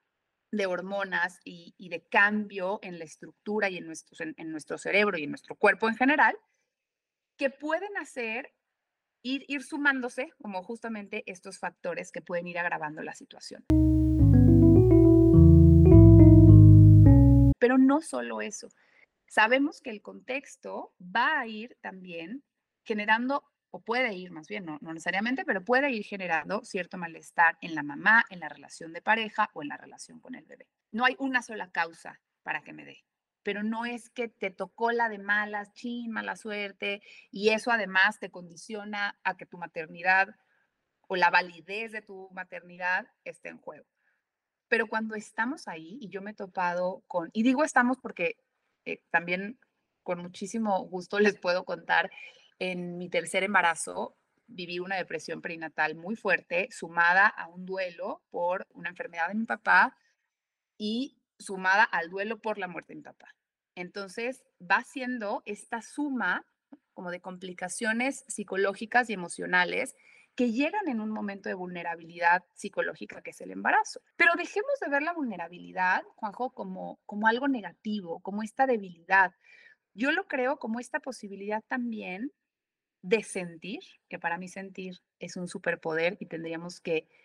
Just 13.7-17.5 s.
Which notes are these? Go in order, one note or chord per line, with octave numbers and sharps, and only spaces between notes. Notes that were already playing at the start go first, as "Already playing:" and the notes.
Already playing: C#2 B2 D#4
A#1 G#2 D#3 C#4
B3
E4
E4
B1 A#2 F#4
E4
E4
E2 C#3 E3
F#4
A#1 G#2 E3 E4
D#4
G#1 G#2 D#3
B1 B2 C#4